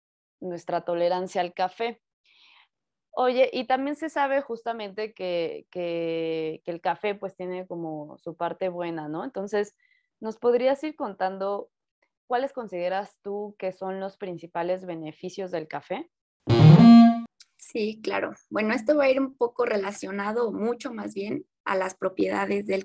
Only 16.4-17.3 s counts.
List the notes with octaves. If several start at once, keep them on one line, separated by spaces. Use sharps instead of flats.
A#2
D#3
F3
A#3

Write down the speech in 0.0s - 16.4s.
nuestra tolerancia al café. Oye, y también se sabe justamente que, el café pues tiene como su parte buena, ¿no? Entonces, ¿nos podrías ir contando cuáles consideras tú que son los principales beneficios del café?